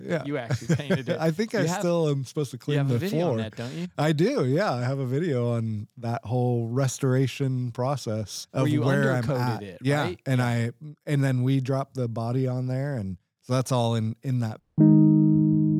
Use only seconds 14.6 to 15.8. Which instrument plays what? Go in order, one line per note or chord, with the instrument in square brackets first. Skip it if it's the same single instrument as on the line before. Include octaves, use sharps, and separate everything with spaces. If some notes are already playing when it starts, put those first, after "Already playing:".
[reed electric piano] D#3 G#3 D#4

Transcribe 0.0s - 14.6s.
But Yeah. You actually painted it. I think I have- still am supposed to You clean have the a video floor. on that, don't you? I do, yeah. I have a video on that whole restoration process of Where you where I'm at. it, yeah, right? and I and then we dropped the body on there, and so that's all in in that